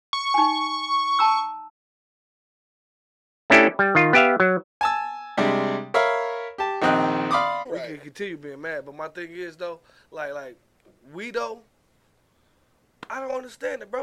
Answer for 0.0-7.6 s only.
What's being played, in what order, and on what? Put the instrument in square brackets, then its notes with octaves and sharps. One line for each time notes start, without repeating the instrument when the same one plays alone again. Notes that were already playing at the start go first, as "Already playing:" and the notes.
[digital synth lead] C#6
[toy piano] D#4 G#5
A5 A#5 E6
[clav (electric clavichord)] A3 C#4 D4 E4 G4 A4
G3
D#3 F4
B3 G4 E5 F5
F#3
[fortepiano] G#5 A5 E6
C3 G3 G#3 D4
A#4 C#5 E5 F5 B5
G4 A5
A#1 D#3 C4 D#5 G5 F#6
D5 F5 B5 C6 D6 D#6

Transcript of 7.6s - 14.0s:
We can continue being mad, but my thing is though, like like we though, I don't understand it, bro.